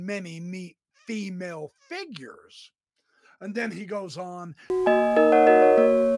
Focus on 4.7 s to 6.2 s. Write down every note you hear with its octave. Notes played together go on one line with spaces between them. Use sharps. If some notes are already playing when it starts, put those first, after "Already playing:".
Already playing: F#4
A#3 D#5 G#5
D#4 A#4 D#5
C#5 F#5
F#4 A#4 D#5
C#5
A#3 C#5